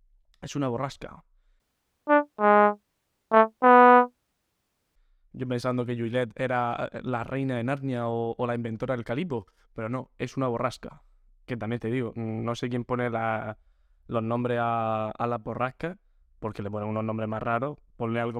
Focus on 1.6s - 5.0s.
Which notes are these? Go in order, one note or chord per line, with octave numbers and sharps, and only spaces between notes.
D4
G#3
A3
B3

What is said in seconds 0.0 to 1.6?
es una borrasca.